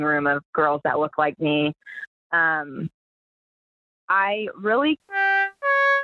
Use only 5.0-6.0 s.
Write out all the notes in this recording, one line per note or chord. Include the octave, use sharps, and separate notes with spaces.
G4
C#5